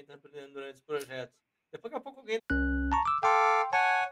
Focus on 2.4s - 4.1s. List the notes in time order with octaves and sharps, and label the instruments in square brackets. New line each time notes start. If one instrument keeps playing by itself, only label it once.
[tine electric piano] C2 C#4 F#6
A5 A#5 C#6
D6 E6
[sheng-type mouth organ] A4 F5 D6 [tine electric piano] G5 C6
[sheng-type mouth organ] C#5 F#5 G#5 [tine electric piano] A5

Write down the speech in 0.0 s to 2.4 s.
está aprendendo durante os projetos. Daqui a pouco alguém